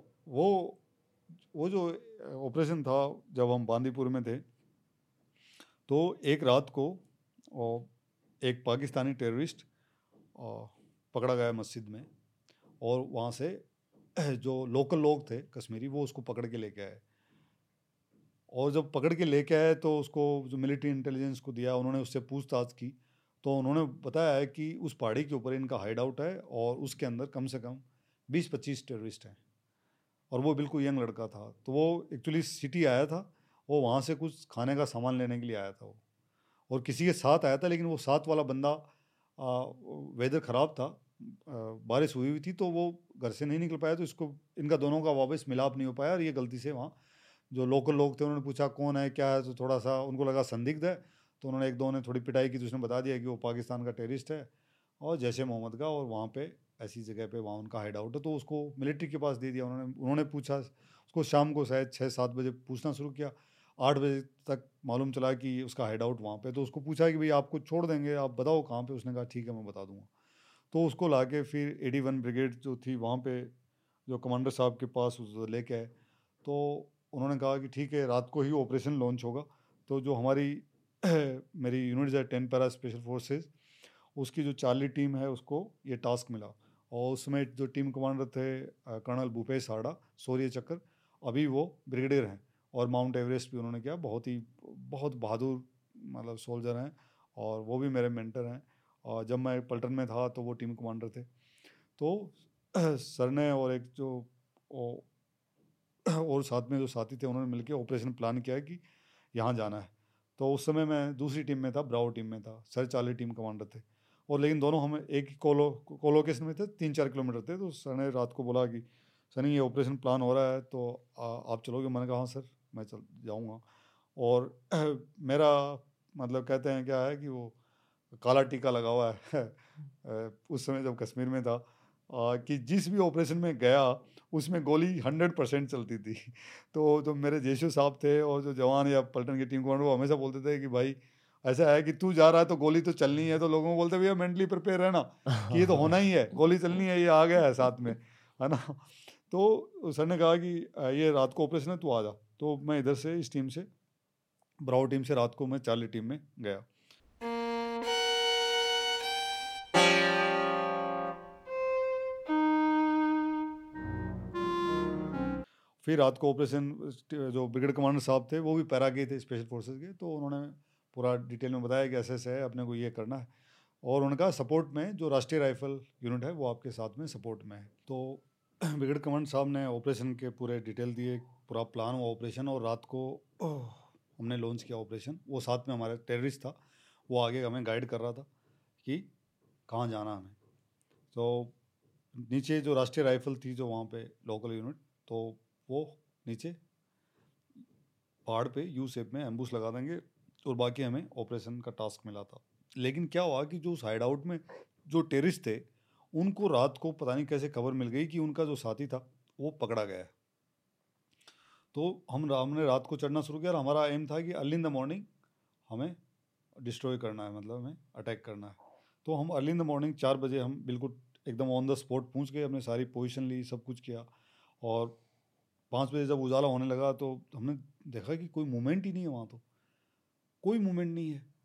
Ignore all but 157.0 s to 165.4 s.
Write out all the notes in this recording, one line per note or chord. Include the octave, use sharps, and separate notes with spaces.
A#3
A#4 F#5
G5
F3 G3 C#4
C5
D#4
A#1 F#2 D#4
F1 G3 F4
D2 D#3 F#3
B1 C4 C#4